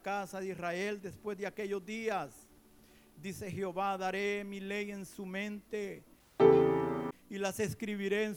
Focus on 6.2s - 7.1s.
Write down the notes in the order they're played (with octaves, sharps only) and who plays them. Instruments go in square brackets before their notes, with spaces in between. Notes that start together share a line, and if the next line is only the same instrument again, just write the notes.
[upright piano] E2 C#3 E3 A3 C4 [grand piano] G4 A4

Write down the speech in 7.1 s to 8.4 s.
y las escribiré en